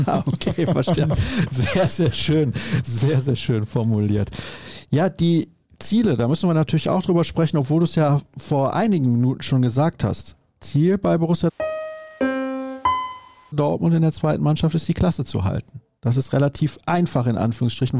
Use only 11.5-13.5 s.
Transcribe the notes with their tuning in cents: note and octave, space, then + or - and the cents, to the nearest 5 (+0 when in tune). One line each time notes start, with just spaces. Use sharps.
D#5 +15
C4 +15
B5 +45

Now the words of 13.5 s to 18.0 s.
Dortmund in der zweiten Mannschaft ist, die Klasse zu halten. Das ist relativ einfach in Anführungsstrichen,